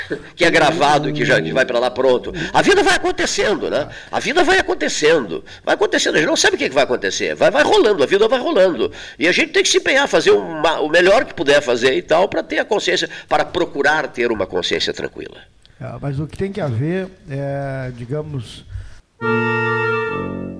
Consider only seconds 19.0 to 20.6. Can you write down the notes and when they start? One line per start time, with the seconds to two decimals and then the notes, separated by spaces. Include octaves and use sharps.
19.22 A#2 A4 A#4 D6
20.07 F#1